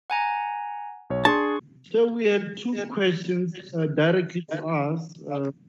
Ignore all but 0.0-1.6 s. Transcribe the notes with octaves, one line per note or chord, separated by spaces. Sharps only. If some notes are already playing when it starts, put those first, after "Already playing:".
F#5 G#5 A#5
B1 C#5
D4 G#4 A5 C6 C#6